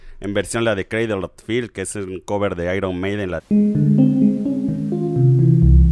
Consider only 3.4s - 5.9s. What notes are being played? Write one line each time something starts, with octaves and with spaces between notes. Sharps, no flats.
G#3
D3
C4
G#3
C#4
D#3
F4
C3
E3
C2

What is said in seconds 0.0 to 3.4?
En versión la de Cradle of Field, que es un cover de Iron Maiden, la